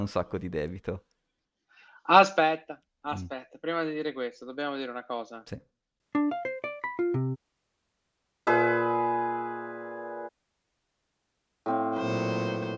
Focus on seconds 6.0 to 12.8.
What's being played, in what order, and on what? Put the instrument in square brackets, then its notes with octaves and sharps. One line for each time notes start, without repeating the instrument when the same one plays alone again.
[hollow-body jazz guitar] D4
F5
C5
D5
B5
F4
C3
[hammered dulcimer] A#2 G#4 B4 E5
A2 C4 F5
[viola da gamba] A#2 F#3 C5 [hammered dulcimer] B4